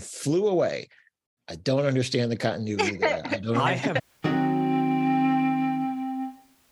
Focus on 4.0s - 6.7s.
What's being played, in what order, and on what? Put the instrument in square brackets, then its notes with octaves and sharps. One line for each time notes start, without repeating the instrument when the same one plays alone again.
[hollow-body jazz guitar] D#3 F#3 F#4 [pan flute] C4